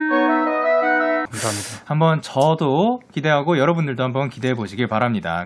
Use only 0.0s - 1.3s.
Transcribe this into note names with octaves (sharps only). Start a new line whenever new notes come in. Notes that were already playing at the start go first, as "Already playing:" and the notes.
Already playing: D#4
B3 C#5
E5
B3 D#5
E5
D#4 F#5
E5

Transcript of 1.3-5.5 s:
감사합니다. 한번 저도 기대하고 여러분들도 한번 기대해 보시길 바랍니다.